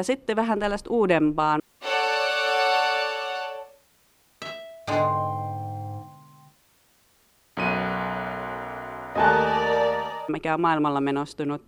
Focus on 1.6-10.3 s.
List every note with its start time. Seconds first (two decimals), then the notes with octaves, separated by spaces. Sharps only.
1.83 A4 C#5 D5 F#5
4.42 E5
4.87 G#2 B2 D3 G#3 G5 C6
7.57 B1 F#2 D#7
9.15 D#2 A3 A#4 D5 D#5 G#5 A5 F#6